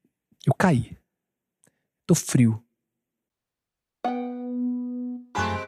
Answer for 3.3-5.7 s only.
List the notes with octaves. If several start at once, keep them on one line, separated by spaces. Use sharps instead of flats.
B3 F#5 G5
F#2 F3 G#3 A3 C4 G4 G#5 B5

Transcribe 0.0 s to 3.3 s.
Eu caí. Tô frio.